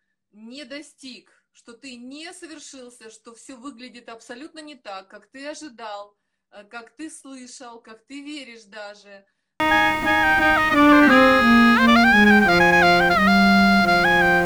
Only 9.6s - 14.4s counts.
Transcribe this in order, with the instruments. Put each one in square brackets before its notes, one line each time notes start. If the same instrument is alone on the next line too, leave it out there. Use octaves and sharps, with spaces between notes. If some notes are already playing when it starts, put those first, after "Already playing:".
Already playing: [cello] D#4
[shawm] G#5
[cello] D#4 [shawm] G#5
[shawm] G5
[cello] D#4 [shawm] G5
[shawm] D#5
D#5
[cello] D4 [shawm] D5
[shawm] D5
C5
G4
[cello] C4 [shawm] G#4
[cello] A#3
[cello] A#3 [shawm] C5
[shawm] D5
F5
G5
[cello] G#3 [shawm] G#5
[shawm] G#5
G5
G5
[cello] F3 [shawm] F5
[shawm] G#5
G#5
F5
G5
F5
[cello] G3 [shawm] D#5
[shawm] F5
[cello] F3 [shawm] F5
[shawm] G#5
G5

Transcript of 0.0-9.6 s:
не достиг, что ты не совершился, что все выглядит абсолютно не так, как ты ожидал, э, как ты слышал, как ты веришь даже.